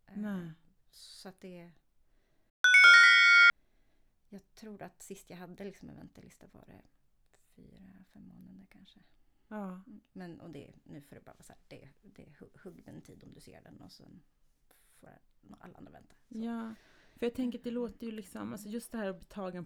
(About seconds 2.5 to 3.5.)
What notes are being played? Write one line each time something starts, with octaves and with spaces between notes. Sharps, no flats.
F#6
C#7
F6
A#6
B6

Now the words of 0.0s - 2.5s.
Eh, Nej. Så att det...